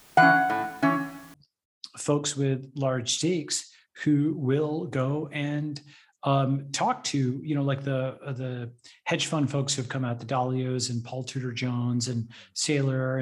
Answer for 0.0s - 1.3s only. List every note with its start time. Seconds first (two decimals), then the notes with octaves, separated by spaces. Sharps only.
0.17 E3 C#4 F#5
0.50 A2
0.82 E3 C#4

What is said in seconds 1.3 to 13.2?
folks with large stakes who will go and um, talk to, you know, like the uh, the hedge fund folks who have come out, the Dalios and Paul Tudor Jones and Saylor,